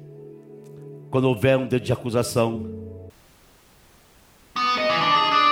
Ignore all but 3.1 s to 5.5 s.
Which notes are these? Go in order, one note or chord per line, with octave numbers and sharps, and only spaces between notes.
B3
D#5
E3
D4
G#4
D4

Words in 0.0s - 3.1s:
Quando houver um dedo de acusação